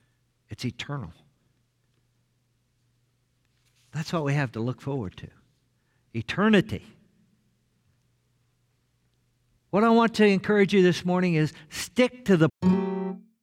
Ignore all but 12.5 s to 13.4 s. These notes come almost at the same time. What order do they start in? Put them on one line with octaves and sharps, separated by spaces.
F#3 G#3 A3 G4